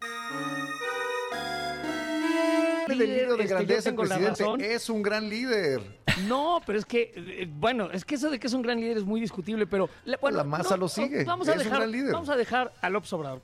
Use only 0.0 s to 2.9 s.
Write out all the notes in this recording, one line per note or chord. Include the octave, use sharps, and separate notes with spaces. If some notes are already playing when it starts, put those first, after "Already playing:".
A#3 D#6 A#6
D3 C#4
G4 A#4 B4
D2 B3 F5 G#6
D#4 E5
E4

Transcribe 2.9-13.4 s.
No tiene delirio de este, grandeza el presidente, es un gran líder. No, pero es que, eh, bueno, es que eso de que es un gran líder es muy discutible, pero... bueno, la masa lo sigue, vamos a dejar, un gran líder. Vamos a dejar al Obrador.